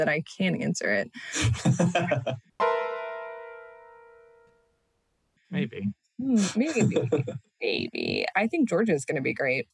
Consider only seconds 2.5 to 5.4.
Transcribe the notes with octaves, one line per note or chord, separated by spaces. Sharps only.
A#4 B4 E5 A5 C6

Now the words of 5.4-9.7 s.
Maybe. Hmm, maybe, maybe. I think Georgia is going to be great.